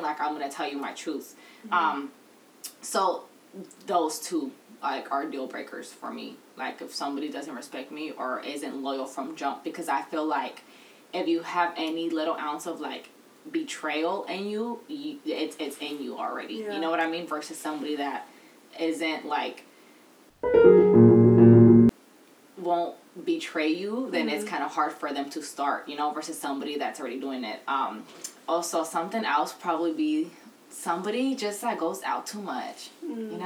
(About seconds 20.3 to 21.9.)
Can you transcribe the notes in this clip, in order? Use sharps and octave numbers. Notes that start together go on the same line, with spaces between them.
B4
A#4
F#3 G#4
F#3
A#2
A#2
F#3
A#2
A#2
A#2